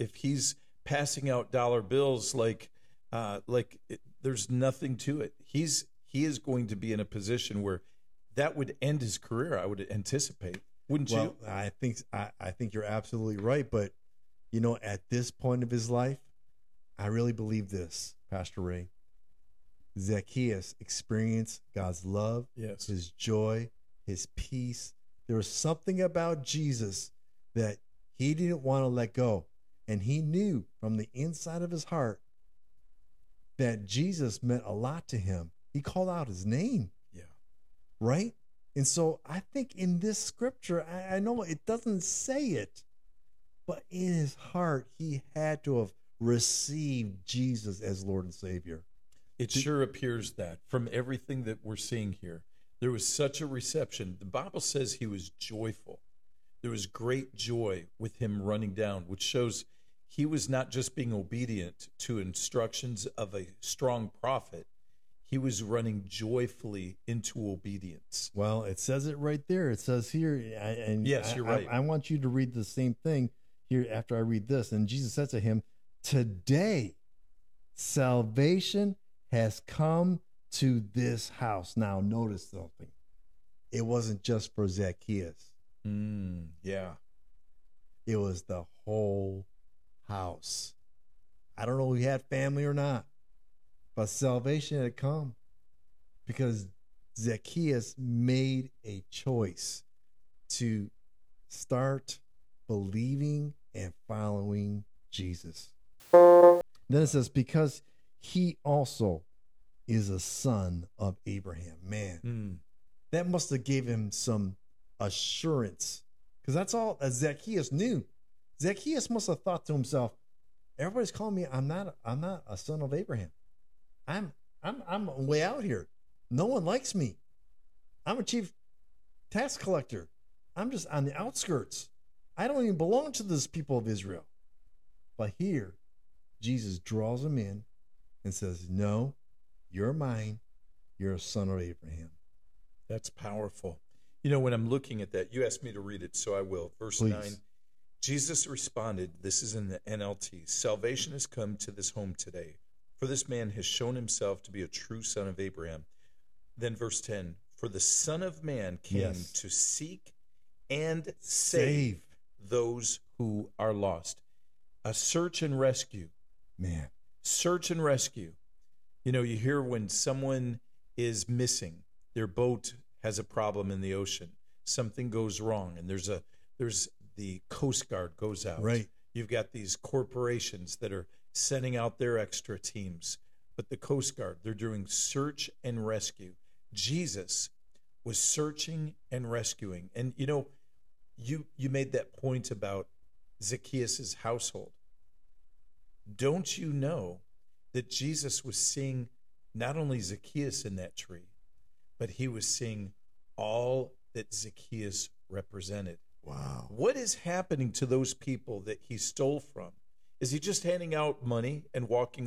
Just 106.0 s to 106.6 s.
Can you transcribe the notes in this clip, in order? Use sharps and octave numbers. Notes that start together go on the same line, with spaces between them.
F3
F3